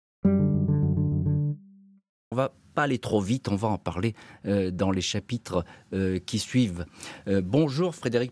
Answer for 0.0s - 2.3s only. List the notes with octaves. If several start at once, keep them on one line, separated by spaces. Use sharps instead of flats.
F#2 G3
D3
F#2
D3
F#2
D3
F#2
D3